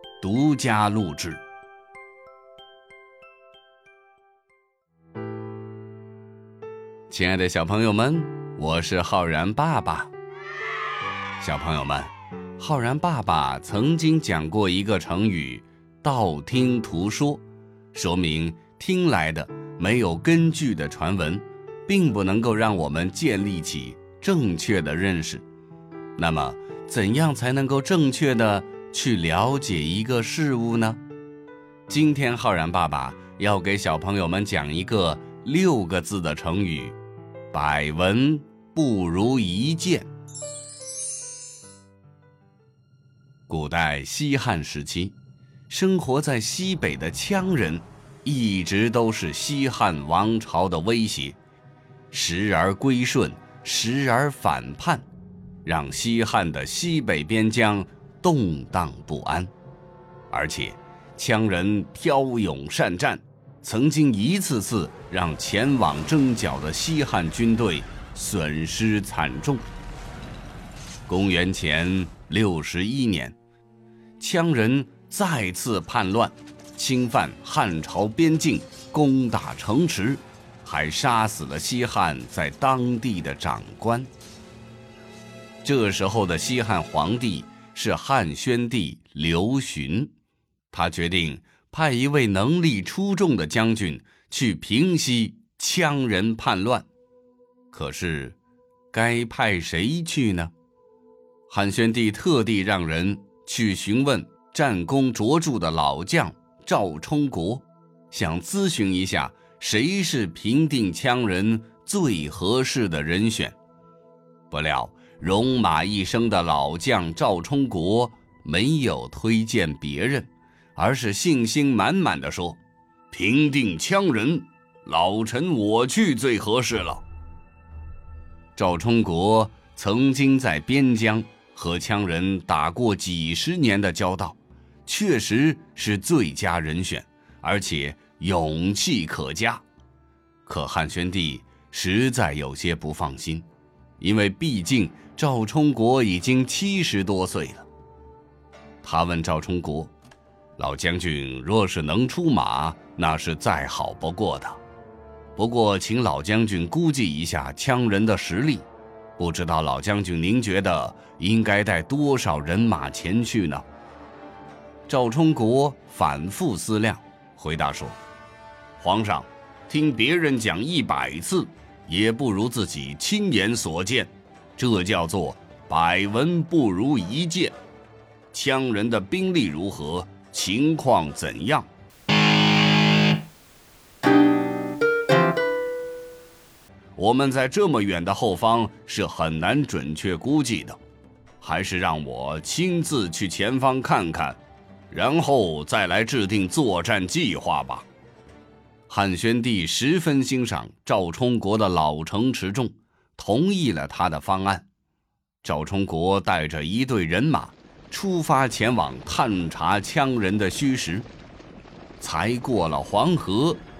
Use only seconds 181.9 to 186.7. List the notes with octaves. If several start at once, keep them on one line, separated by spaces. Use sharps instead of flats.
D#3 G#3
B2 F#3 D4 D#4 G4
A#4
E3 F3 C4 G4 C5
B4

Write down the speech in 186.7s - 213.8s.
我们在这么远的后方是很难准确估计的，还是让我亲自去前方看看，然后再来制定作战计划吧。汉宣帝十分欣赏赵充国的老成持重。同意了他的方案，赵充国带着一队人马出发前往探查羌人的虚实。才过了黄河，